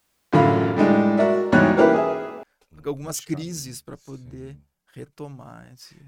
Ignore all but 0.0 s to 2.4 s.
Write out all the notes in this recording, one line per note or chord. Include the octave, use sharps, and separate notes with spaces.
A1 F#2 D3 F4 F5 B5
A2 G3 G#3 D4
F#4 A#4 D5 E5
E2 G#2 B2 G3 C#5 F#6
A#3 C#4 E4 G4 A#4 B4
G#4 E5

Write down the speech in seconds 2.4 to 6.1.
Um algumas caminho. crises para poder Sim. retomar esse.